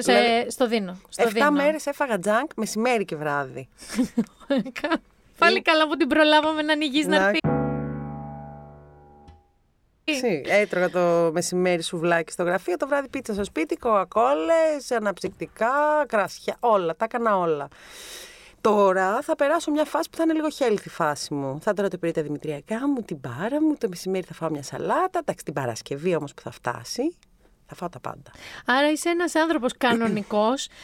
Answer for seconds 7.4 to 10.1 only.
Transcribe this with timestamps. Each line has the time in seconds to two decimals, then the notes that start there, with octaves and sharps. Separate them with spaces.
7.44 D2 B3 C#4